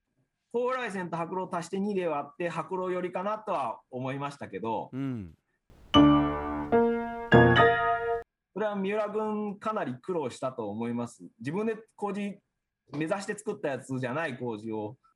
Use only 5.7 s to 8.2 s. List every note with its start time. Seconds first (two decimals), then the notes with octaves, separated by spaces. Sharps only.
5.94 D2 D4 D6 F#7
6.72 A#3
7.32 F2 B2 F3 A#3 G#6 F7
7.56 A#4 F5 D#6 A6 A#6 F#7